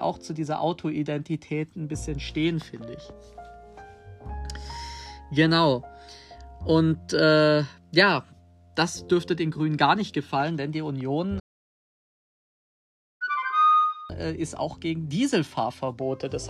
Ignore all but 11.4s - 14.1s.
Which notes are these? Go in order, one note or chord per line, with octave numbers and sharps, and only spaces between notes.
F#6
D6
C6
G6
D#6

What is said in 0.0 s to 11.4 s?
auch zu dieser Autoidentität ein bisschen stehen, finde ich. Genau. Und äh, ja, das dürfte den Grünen gar nicht gefallen, denn die Union